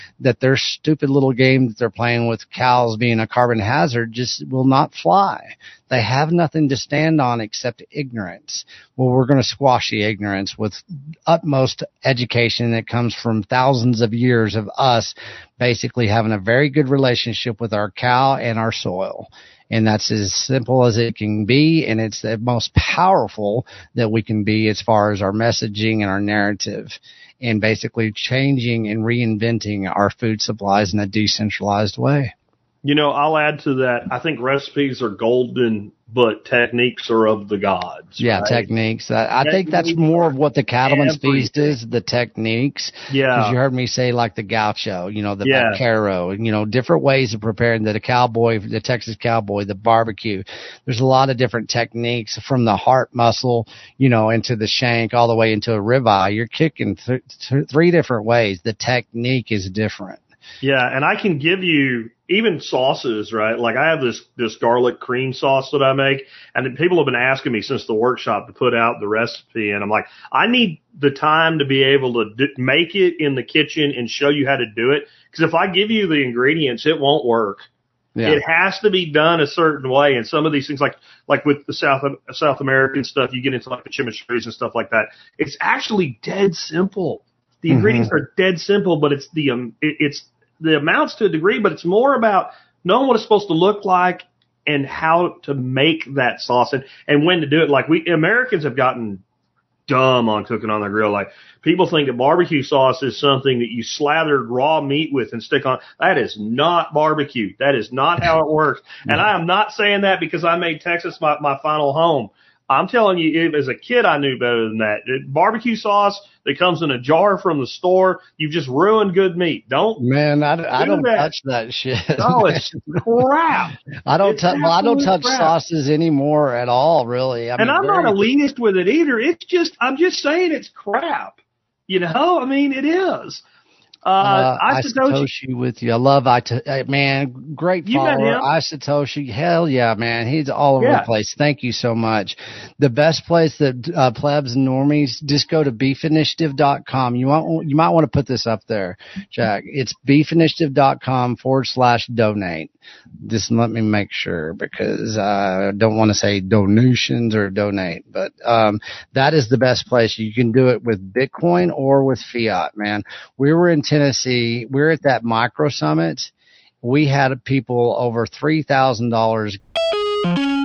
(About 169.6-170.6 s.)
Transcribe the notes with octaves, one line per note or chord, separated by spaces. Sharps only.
E5
G#4
F3
C#4